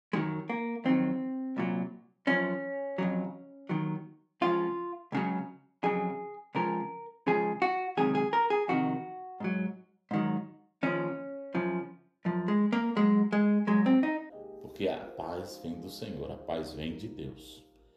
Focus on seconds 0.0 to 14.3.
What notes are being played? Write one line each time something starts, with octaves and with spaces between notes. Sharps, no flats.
F#2 D#3 F#3 G#3
A#3
F2 D#3 F#3 C4
C2 A#2 F#3
F#2 F3 C#4
F2 C#3 F#3
D#2 D#3 F#3
C#2 C#3 F3 F4
C#2 C#3 F#3
F2 C#3 F#3 G#4
C#2 C#3 F3 A#4
C#2 C#3 F3 G#4
F#4
C#2 C3 D#3 F#3 G#4
G#4
A#4
G#4
F2 C3 D#3 F#4
G#2 F#3
G#2 D#3 F#3
D#2 C#3 F3 C#4
F#2 C#3 F3
F#2 F3
G#3
A#3
G#2 F#3 G#3
G#3
G#2 F#3 G#3
C4
D#4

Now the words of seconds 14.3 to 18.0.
porque a paz vem do Senhor, a paz vem de Deus.